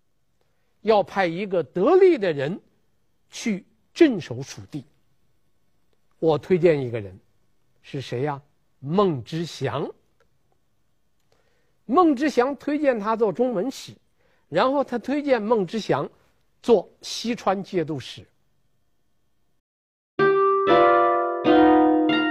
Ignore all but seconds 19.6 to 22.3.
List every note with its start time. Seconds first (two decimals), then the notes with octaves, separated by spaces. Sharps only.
20.19 G4
20.67 F4 B4 D5 E5
21.45 B3 D#4 F4
22.09 F5 A#5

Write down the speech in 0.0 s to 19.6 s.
要派一个得力的人去镇守蜀地。”我推荐一个人，是谁呀？孟知祥。孟知祥推荐他做中文使，然后他推荐孟知祥做西川节度使。